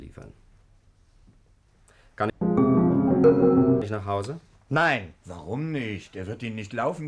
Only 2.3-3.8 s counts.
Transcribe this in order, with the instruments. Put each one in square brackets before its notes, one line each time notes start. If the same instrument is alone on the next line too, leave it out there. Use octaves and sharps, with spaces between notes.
[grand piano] F3 G#3
[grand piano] C3 [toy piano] G#4
[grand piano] F3 G#3
C#3
F#3 C4
[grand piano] C#3 [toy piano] A#4
[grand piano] F#3 C4
C3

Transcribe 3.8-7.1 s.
ich nach Hause? Nein. Warum nicht? Er wird Ihnen nicht laufen